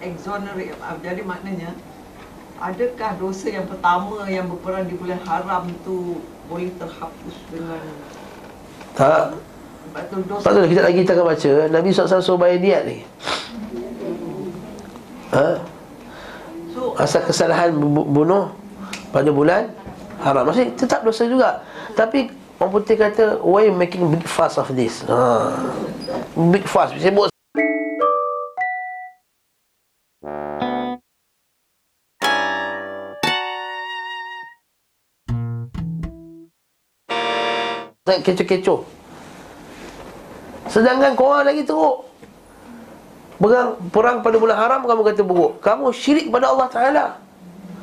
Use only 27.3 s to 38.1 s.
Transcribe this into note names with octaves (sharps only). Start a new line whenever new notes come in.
D4 D#4 A4 E5 B6 C#7
B4 D5 D6 D#6
F#5 B6
D2
B3
G2 C#4 E4 D5 G#5 A#5
F#4 F#5 A5 A#5
A#2
D3 E3
E4
A2 D3 G3 A#3 F4